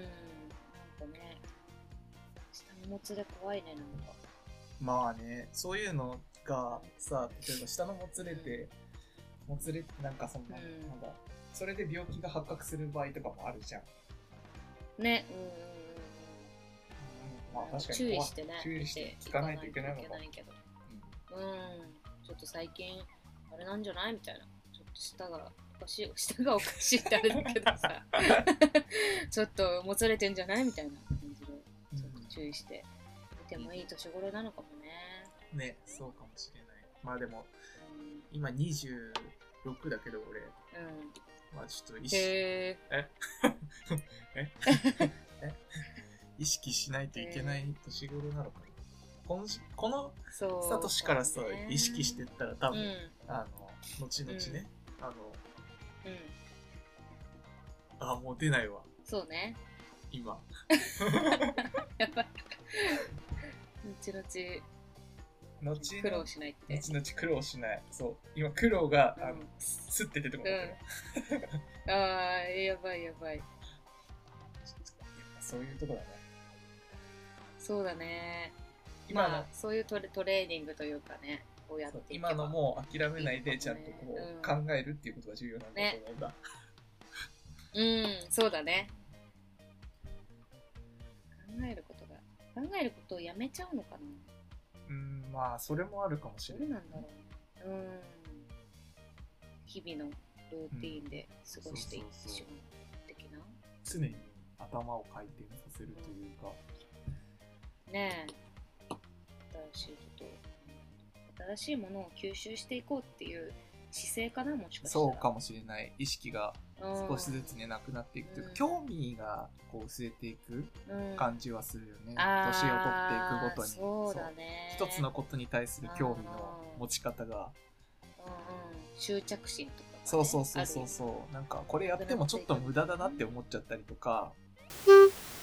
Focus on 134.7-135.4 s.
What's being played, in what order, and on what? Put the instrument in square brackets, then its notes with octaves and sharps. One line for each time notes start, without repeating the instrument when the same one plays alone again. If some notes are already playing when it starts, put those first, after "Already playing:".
[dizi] G4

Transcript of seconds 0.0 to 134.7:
なんかね、下のもつれ怖いね、なんか。まあね、そういうのがさ、例えば下のもつれて、もつれってなんかそんな、うんなんか、それで病気が発覚する場合とかもあるじゃん。ね、うんうんうんうん。まあ確かに注意してね。注意して聞かないといけないのか。ないけど。うん。ちょっと最近、あれなんじゃない？みたいな。ちょっと舌がおかしい。舌がおかしいってあれだけどさ。ちょっともつれてんじゃない？みたいな感じで、うんちょっと注意して見てもいい年頃なのかもね。うんね、そうかもしれない。まあでも、うん。今26 だけど俺、うん。まあちょっと意識、へえ？意識しないといけない年頃なのかな？このし、このそう、サトシからさ、ね意識してったら多分、うん。あの、後々ね、あの、うん。あ、もう出ないわ、そうね。今。やばい。後々後苦労々、しないって。後々苦労しない。そう。今苦労が、あのうん、スッて出てこない。うん。ああ、やばいやばい。そういうとこだね。そうだね。今の、まあ、そういうトレトレーニングというかね、こうやって今のも諦めないで、ちゃんとこう、うん考えるっていうことが重要なんだと思うんだ。うん、そうだね。考えることが、考えることをやめちゃうのかなうん、まあ、それもあるかもしどれない。うなんだろう。うん。日々のルーティーンで過ごしていってしまう的な。常に頭を回転させるというか、ねえ。新しいことを、新しいものを吸収していこうっていう姿勢かな、もしかしたら。そうかもしれない。意識がうん少しずつね、なくなっていくというか、うん。興味がこう薄れていくうん。感じはするよね。あー年を取っていくごとに。そうだね。一つのことに対する興味の持ち方が、うんうん、執着心とかがね、そうそうそうそうあそう。なんか、これやってもちょっと無駄だなって思っちゃったりとか、